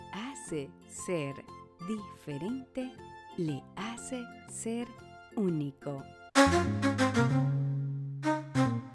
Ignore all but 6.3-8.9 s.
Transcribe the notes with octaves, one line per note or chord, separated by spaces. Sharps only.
C#4
F2 F4
F#2
G#2
C#4
C4
A#3
C3
C#3 C4
D#4
C3 C4
A#2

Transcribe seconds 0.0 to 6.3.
hace ser diferente le hace ser único